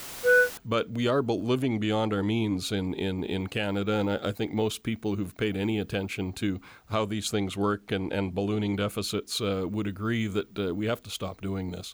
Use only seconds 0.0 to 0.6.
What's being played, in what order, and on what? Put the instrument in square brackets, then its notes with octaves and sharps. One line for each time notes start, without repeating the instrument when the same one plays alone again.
[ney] B4